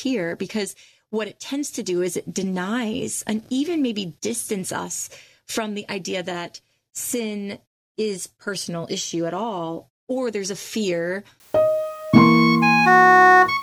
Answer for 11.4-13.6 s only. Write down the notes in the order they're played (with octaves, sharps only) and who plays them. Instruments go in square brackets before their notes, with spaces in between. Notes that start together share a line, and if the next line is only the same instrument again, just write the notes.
[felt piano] D#5
[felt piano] E3 A#3 C6 [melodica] C#6
[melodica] G#5
F#4
C#6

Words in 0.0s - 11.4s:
here because what it tends to do is it denies and even maybe distance us from the idea that sin is personal issue at all, or there's a fear